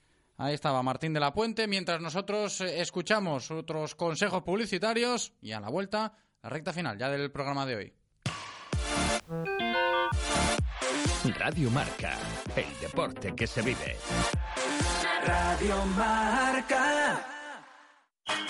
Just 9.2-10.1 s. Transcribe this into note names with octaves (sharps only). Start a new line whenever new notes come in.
E3
G4 G6 D#7
A#3 F4
C5 A#5 F#6
A#5 D6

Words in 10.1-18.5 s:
Radio Marca, el deporte que se vive. Radio Marca.